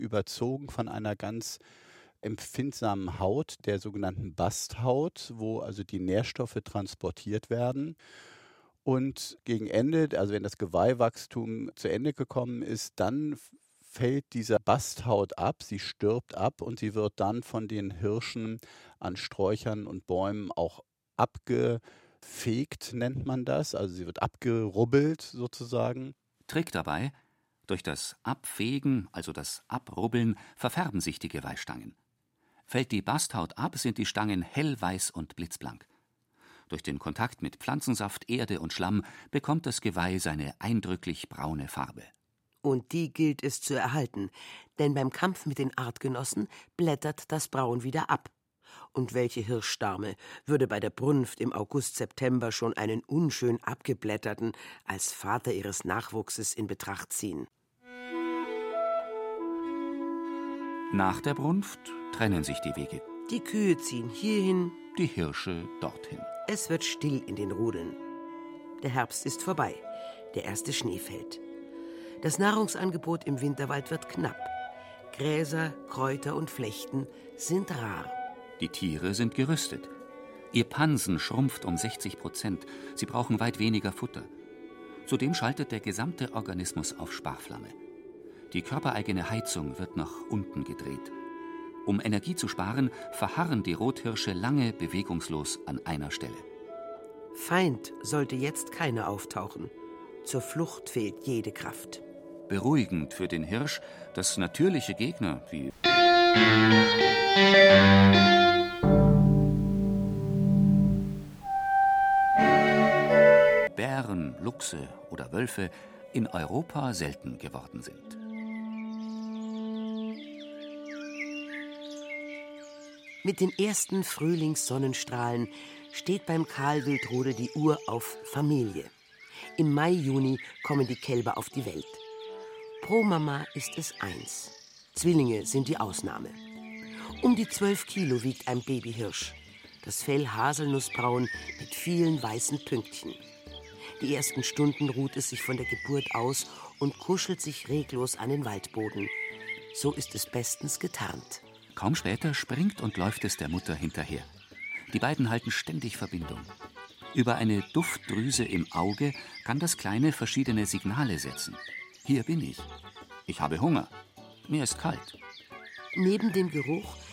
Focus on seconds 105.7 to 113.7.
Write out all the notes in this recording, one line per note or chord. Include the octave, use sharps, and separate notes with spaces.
F4
A2
A#4
G4
G3
D5
G2
F4
A1 D3 G3
G5
D3 A3 F#4 D#5
A4 B4 D5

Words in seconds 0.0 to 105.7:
überzogen von einer ganz empfindsamen Haut, der sogenannten Basthaut, wo also die Nährstoffe transportiert werden. Und gegen Ende, also wenn das Geweihwachstum zu Ende gekommen ist, dann fällt diese Basthaut ab, sie stirbt ab und sie wird dann von den Hirschen an Sträuchern und Bäumen auch abge abfegt, nennt man das. Also sie wird abgerubbelt sozusagen. Trick dabei, durch das Abfegen, also das Abrubbeln, verfärben sich die Geweihstangen. Fällt die Basthaut ab, sind die Stangen hellweiß und blitzblank. Durch den Kontakt mit Pflanzensaft, Erde und Schlamm bekommt das Geweih seine eindrücklich braune Farbe. Und die gilt es zu erhalten, denn beim Kampf mit den Artgenossen blättert das Braun wieder ab. Und welche Hirschdame würde bei der Brunft im August-September schon einen unschön abgeblätterten als Vater ihres Nachwuchses in Betracht ziehen? Nach der Brunft trennen sich die Wege. Die Kühe ziehen hierhin, die Hirsche dorthin. Es wird still in den Rudeln. Der Herbst ist vorbei. Der erste Schnee fällt. Das Nahrungsangebot im Winterwald wird knapp. Gräser, Kräuter und Flechten sind rar. Die Tiere sind gerüstet. Ihr Pansen schrumpft um 60 Prozent. Sie brauchen weit weniger Futter. Zudem schaltet der gesamte Organismus auf Sparflamme. Die körpereigene Heizung wird nach unten gedreht. Um Energie zu sparen, verharren die Rothirsche lange bewegungslos an einer Stelle. Feind sollte jetzt keiner auftauchen. Zur Flucht fehlt jede Kraft. Beruhigend für den Hirsch, dass natürliche Gegner wie